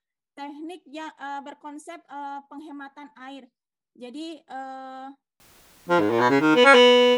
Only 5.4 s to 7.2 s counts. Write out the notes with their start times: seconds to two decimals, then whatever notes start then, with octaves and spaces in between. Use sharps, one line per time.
5.89 F3
6.00 G#2
6.10 A#2
6.20 B2
6.30 C#3
6.41 D#3
6.56 B3
6.65 C#4
6.74 B3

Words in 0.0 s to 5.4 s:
teknik yang uh, berkonsep uh, penghematan air. Jadi uh,